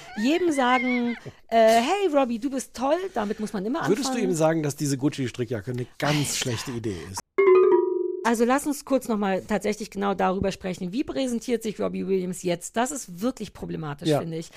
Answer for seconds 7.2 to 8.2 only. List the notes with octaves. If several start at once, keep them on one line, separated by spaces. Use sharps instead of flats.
G4
F#4
A4
G#4
F4